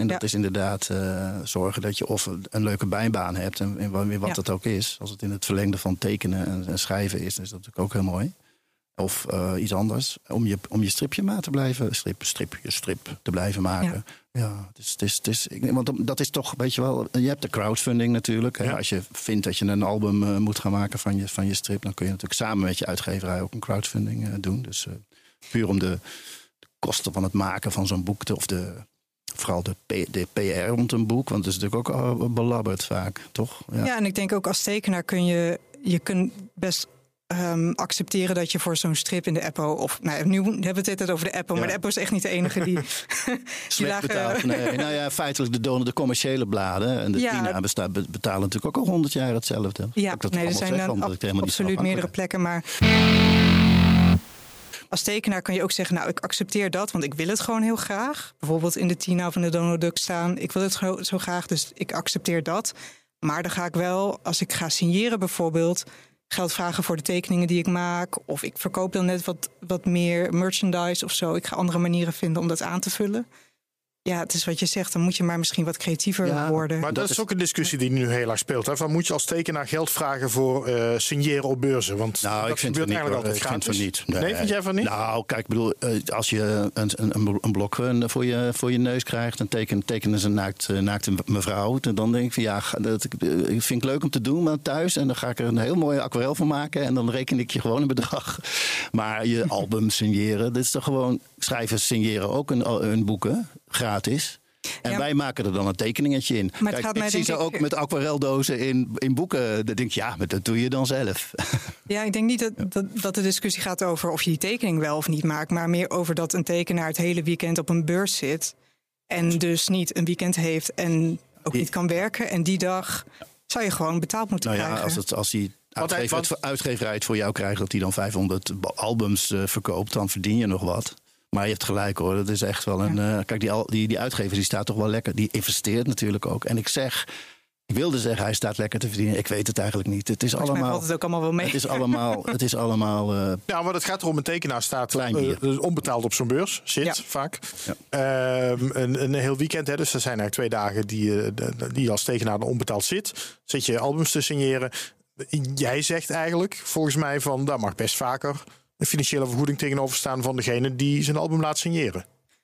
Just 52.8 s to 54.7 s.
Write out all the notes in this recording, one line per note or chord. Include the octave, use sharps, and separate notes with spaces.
F2 A3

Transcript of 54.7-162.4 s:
als tekenaar kan je ook zeggen, nou, ik accepteer dat, want ik wil het gewoon heel graag. Bijvoorbeeld in de Tina in de Donald Duck staan, ik wil het zo, zo graag, dus ik accepteer dat. Maar dan ga ik wel, als ik ga signeren bijvoorbeeld geld vragen voor de tekeningen die ik maak. Of ik verkoop dan net wat, wat meer merchandise of zo. Ik ga andere manieren vinden om dat aan te vullen. Ja, het is wat je zegt, dan moet je maar misschien wat creatiever ja, worden. Maar dat, dat is ook een discussie die nu heel erg speelt. Hè? Van moet je als tekenaar geld vragen voor uh, signeren op beurzen? Want nou, dat ik vind het niet, eigenlijk altijd ik. Vind het niet. Nee, vind jij van niet? Nou, kijk, ik bedoel, als je een, een, een blok voor je, voor je neus krijgt en teken, tekenen ze naakt, naakte mevrouw, dan denk ik van ja, dat vind ik leuk om te doen, maar thuis en dan ga ik er een heel mooie aquarel van maken en dan reken ik je gewoon een bedrag. Maar je album signeren, dit is toch gewoon schrijvers signeren ook een, hun boeken gratis. En ja, wij maken er dan een tekeningetje in. Maar Kijk, gaat ik zie ze ik- ook met aquareldozen in, in boeken. Dan denk ik, ja, maar dat doe je dan zelf. Ja, ik denk niet dat, dat, dat de discussie gaat over of je die tekening wel of niet maakt, maar meer over dat een tekenaar het hele weekend op een beurs zit en dus niet een weekend heeft en ook niet kan werken. En die dag zou je gewoon betaald moeten nou ja, krijgen. als, het, als hij- uitgever, uitgeverij het voor jou krijgt dat hij dan 500 albums eh, verkoopt, dan verdien je nog wat. Maar je hebt gelijk hoor, dat is echt wel een. eh, kijk, die, al- die, die uitgever die staat toch wel lekker. Die investeert natuurlijk ook. En ik zeg, ik wilde zeggen, hij staat lekker te verdienen. Ik weet het eigenlijk niet. Het is Volgens mij allemaal. valt het ook allemaal wel mee. Het is allemaal. Het is allemaal eh, Ja, maar het gaat erom, een tekenaar staat eh, onbetaald op zo'n beurs. Zit Ja. vaak. Ehm, een, een heel weekend, hè, dus er zijn eigenlijk twee dagen die, die als tekenaar er onbetaald zit. Zit je albums te signeren. Jij zegt eigenlijk, volgens mij, van daar mag best vaker een financiële vergoeding tegenover staan van degene die zijn album laat signeren.